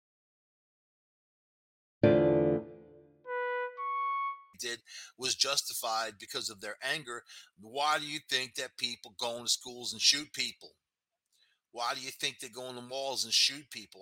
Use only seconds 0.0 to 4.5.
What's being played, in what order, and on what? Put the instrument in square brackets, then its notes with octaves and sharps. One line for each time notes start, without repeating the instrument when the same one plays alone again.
[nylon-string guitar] E2 D3 A3 F4 C5 D5
[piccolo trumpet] B4
C#6